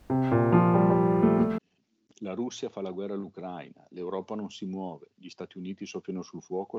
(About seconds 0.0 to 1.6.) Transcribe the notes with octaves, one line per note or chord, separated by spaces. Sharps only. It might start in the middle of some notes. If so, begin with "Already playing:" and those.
C3
A#2
F3
G3
G3
A3
A3